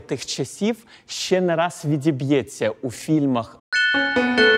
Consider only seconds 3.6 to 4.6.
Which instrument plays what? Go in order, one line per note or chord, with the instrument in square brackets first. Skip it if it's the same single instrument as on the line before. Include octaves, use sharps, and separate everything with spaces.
[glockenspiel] F#6 A6 C#7 E7 G7
[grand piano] C#4
B3
[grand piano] A3 [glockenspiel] F#6 A6 C#7 E7 G7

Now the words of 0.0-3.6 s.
тих часів ще не раз відіб'ється у фільмах